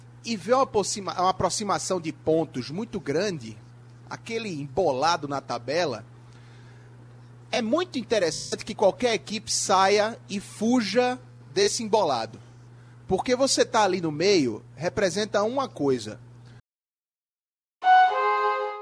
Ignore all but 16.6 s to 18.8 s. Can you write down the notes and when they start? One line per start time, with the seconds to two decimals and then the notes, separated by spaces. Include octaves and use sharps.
17.83 F#5
18.13 G#4 C5